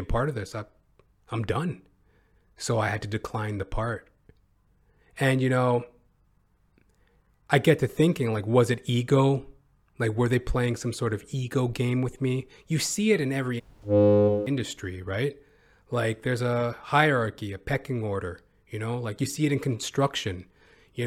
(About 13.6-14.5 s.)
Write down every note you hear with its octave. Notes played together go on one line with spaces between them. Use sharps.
G#2